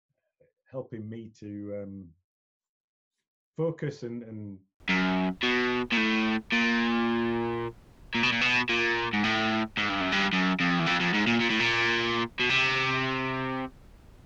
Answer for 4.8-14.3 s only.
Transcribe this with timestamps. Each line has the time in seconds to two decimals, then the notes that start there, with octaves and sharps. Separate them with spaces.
4.89 F#2
5.43 B2
5.92 A#2
5.97 A2
6.52 A#2
8.15 A#2
8.23 B2
8.32 A#2
8.41 B2
8.70 A#2
9.13 G#2
9.24 A2
9.77 G#2
9.89 G2
10.00 F#2
10.12 G2
10.33 F#2
10.60 F2
10.79 E2
10.86 F2
11.00 F2
11.14 G#2
11.27 A#2
11.41 A#2
11.50 A2
11.60 A#2
12.39 B2
12.50 C3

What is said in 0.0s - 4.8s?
helping me to um, focus and, and